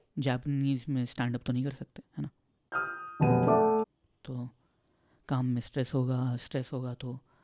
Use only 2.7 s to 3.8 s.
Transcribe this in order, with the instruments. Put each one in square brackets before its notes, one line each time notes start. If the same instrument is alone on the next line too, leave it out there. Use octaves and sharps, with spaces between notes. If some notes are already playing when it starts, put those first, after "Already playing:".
[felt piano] D#6 F6 G6
F1 F#2 B2 B3 D#7
A3 D5 E5 F#5 D6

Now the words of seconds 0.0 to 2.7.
जापानीज़ में स्टैंड अप तो नहीं कर सकते, है ना?